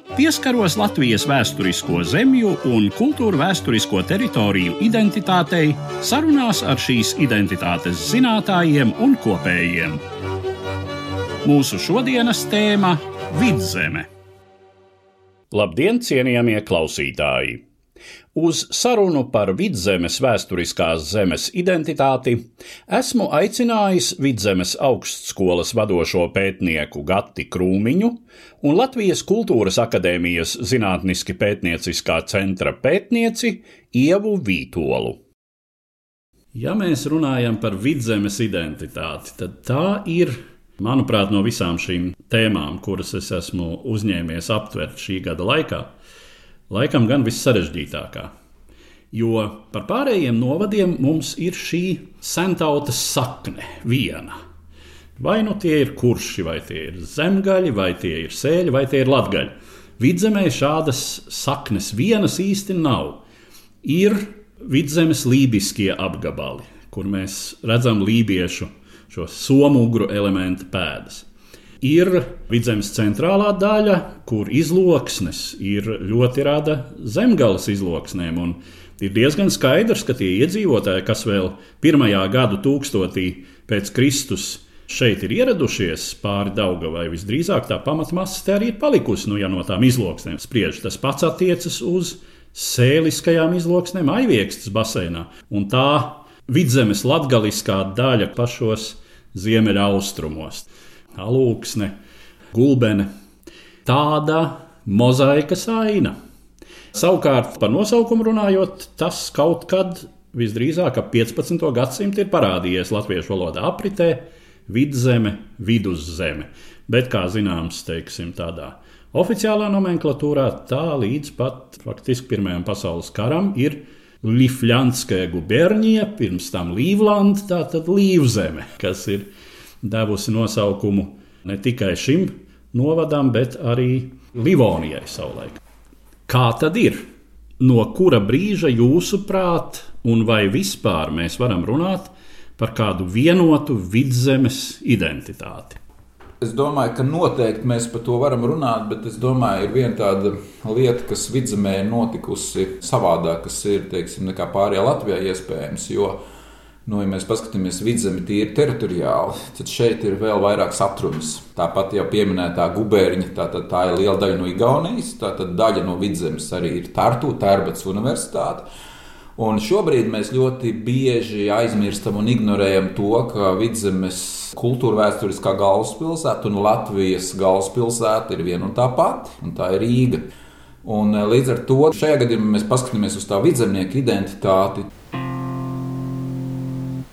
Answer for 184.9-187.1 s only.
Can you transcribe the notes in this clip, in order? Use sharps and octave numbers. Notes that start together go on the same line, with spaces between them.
C3 F3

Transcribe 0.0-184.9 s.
pieskaros Latvijas vēsturisko zemju un kultūra vēsturisko teritoriju identitātei sarunās ar šīs identitātes zinātājiem un kopējiem. Mūsu šodienas tēma- Vidzeme. Labdien, cienījamie klausītāji! Uz sarunu par vidzemes vēsturiskās zemes identitāti esmu aicinājis Vidzemes augstskolas vadošo pētnieku Gati Krūmiņu un Latvijas Kultūras akadēmijas zinātniski pētnieciskā centra pētnieci Ievu Vītolu. Ja mēs runājam par vidzemes identitāti, tad tā ir Manuprāt, no visām šīm tēmām, kuras es esmu uzņēmies aptvert šī gada laikā, laikam gan vissarežģītākā. Jo par pārējiem novadiem mums ir šī sentautas sakne viena. Vai nu tie ir kurši, vai tie ir zemgaļi, vai tie ir sēļi, vai tie ir latgaļi. Vidzemē šādas saknes vienas īsti nav. Ir vidzemes lībiskie apgabali, kur mēs redzam lībiešu šo somugru elementu pēdas. Ir vidzemes centrālā daļa, kur izloksnes ir ļoti rada zemgālas izloksnēm. Ir diezgan skaidrs, ka tie iedzīvotāji, kas vēl pirmajā gadu tūkstotī pēc Kristus šeit ir ieradušies pāri Daugavai, visdrīzāk tā pamatmasa te arī ir palikusi. Nu, ja no tām izloksnēm spriež, tas pats attiecas uz sēliskajām izloksnēm Aiviekstas baseinā. Un tā vidzemes latgaliskā daļa pašos ziemeļaustrumos. Alūksne, gulbene. Tāda mozaikas aina. Savukārt par nosaukumu runājot, tas kaut kad visdrīzāk ap 15. gadsimtu ir parādījies latviešu valodā apritē vidzeme, viduszeme. Bet, kā zināms, teiksim, tādā oficiālā nomenklatūrā tā līdz pat faktiski Pirmajam pasaules karam ir Lifļanskajā gubernija, pirms tam Līvlanda, tātad Līvzeme, kas ir devusi nosaukumu ne tikai šim novadam, bet arī Livonijai savulaik. Kā tad ir? No kura brīža jūsuprāt, un vai vispār mēs varam runāt par kādu vienotu vidzemes identitāti? Es domāju, ka noteikti mēs par to varam runāt, bet es domāju, ir viena tāda lieta, kas vidzemē ir notikusi savādāk, kas ir teiksim, nekā pārējā Latvijā iespējams. Jo, nu, ja mēs paskatāmies vidzemi tīri teritoriāli, tad šeit ir vēl vairāk satrunas. Tāpat jau pieminētā gubērņa, tā, tā, tā ir liela daļa no Igaunijas, tā daļa no vidzemes arī ir Tartu, Tērbats universitāte. Un šobrīd mēs ļoti bieži aizmirstam un ignorējam to, ka Vidzemes kultūra vēsturiskā galvaspilsēta un Latvijas galvaspilsēta ir viena un tā pati, un tā ir Rīga. Un eh, līdz ar to šajā gadījumā mēs paskatāmies uz tā vidzemnieka identitāti.